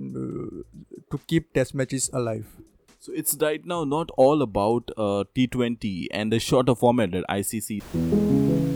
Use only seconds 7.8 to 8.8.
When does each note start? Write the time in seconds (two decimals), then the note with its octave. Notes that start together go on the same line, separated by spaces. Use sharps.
7.94 E2
8.12 G#3
8.30 C#3
8.48 E3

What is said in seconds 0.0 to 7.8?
uh, to keep test matches alive so it's right now not all about uh, t20 and the shorter format that icc